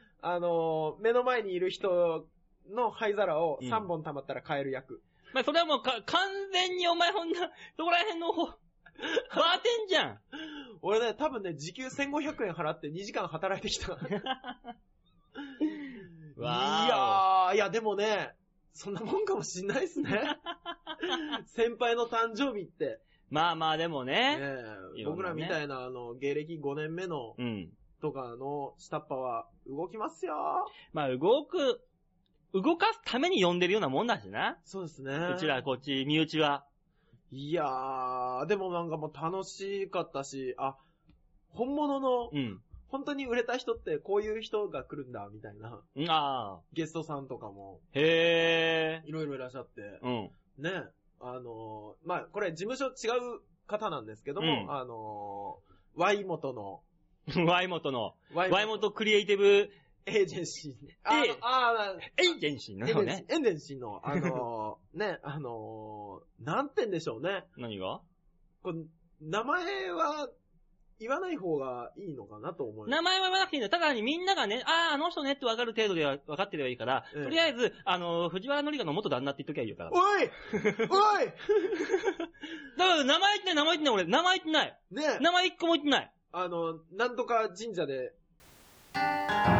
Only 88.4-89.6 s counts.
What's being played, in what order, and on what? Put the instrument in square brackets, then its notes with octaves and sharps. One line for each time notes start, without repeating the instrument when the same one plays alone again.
[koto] D4 G4
[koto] G#3 A#4 [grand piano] G#6
[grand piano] C2 F2 A2 [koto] E4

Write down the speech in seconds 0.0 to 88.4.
あの、目の前にいる人 の灰皿を3本溜まったら買える役。まあ、それはもうか、完全にお前ほんな、そこら辺の方、バーテンじゃん。俺ね、多分ね、時給1500円払って2時間働いてきた。いやー、いやでもね、そんなもんかもしんないっすね。先輩の誕生日って、まあまあでもねね。僕らみたいなあの、芸歴5年目のうん。とかの下っ端は動きますよ。まあ動く、動かすために呼んでるようなもんだしな。そうですね。うちらこっち、身内は。いやー、でもなんかもう楽しかったし、あ、本物の、うん。本当に売れた人ってこういう人が来るんだ、みたいな。うんああ。ゲストさんとかも、へえ。いろいろいらっしゃって。うん。ね、あのーまあ、これ事務所違う方なんですけども、うんあのー、ワイモトの、ワイモトの、ワワイモトクリエイティブエージェンシーね。あのええあーエージェンシーなエのね。ンデンシーエンデンシーの、あのー ね、あのーなんてんでしょうね。何が？これ名前は言わない方がいいのかなと思います。名前は言わなくていいんだよ。ただにみんながね、ああ、あの人ねって分かる程度では分かってればいいから、ええとりあえず、あの、藤原紀香の元旦那って言っときゃいいよから。だおい おいから名前言ってない、名前言ってない、俺。名前言ってない。ね名前一個も言ってない。あの、なんとか神社で